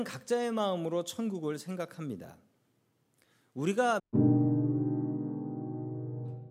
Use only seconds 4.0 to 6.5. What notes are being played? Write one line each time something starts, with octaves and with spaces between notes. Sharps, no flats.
G#2 B2 D3 D#3